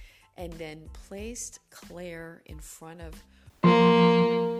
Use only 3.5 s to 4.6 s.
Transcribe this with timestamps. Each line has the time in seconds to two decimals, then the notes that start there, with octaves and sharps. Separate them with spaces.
3.64 F3 A#3 C6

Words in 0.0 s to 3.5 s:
And then placed Claire in front of